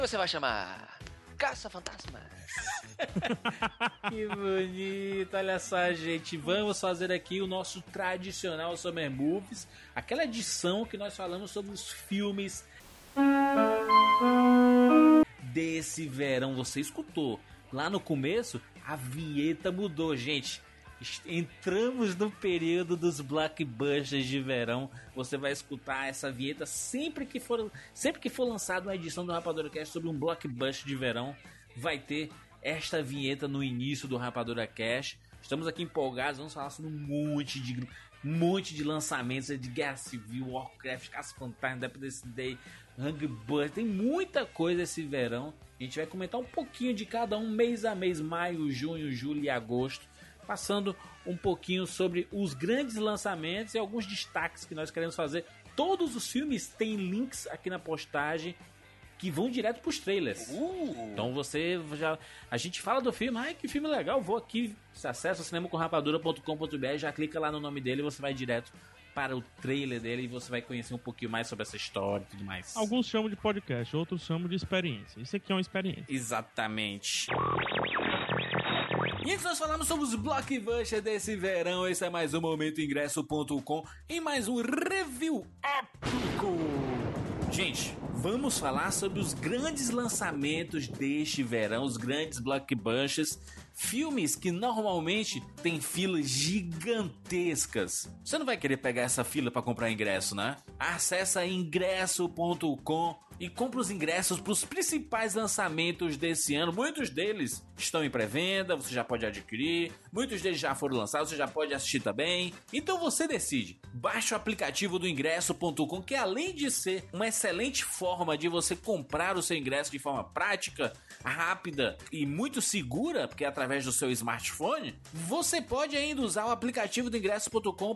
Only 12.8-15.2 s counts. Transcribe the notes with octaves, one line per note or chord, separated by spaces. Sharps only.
C#4
A3
C6
B3
D#4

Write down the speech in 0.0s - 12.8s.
você vai chamar? Caça-fantasmas. que bonito. Olha só, gente. Vamos fazer aqui o nosso tradicional Summer Movies. Aquela edição que nós falamos sobre os filmes